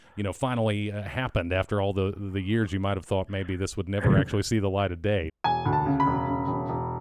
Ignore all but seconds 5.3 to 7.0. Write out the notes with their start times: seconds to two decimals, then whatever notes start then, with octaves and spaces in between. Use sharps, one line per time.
5.44 E1 G#5
5.66 D2
5.73 A5
5.86 C#3
6.00 B5
6.06 E1
6.27 C#3
6.48 E1
6.69 E1